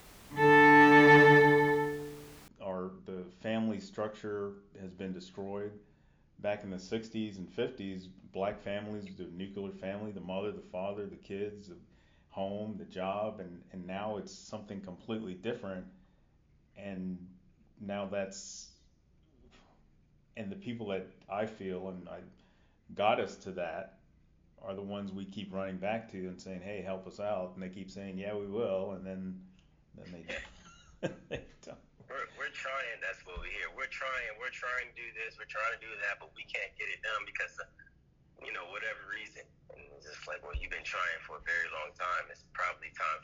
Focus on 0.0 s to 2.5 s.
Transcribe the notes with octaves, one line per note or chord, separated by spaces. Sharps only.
D3 A4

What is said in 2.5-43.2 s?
our the family structure has been destroyed. Back in the 60s and 50s, black families, the nuclear family, the mother, the father, the kids, the home, the job, and, and now it's something completely different. And now that's, and the people that I feel and I got us to that are the ones we keep running back to and saying, hey, help us out. And they keep saying, yeah, we will. And then then they they don't. We're, we're trying. That's what we hear. We're trying. We're trying to do this. We're trying to do that, but we can't get it done because, you know, whatever reason. And it's just like, well, you've been trying for a very long time. It's probably time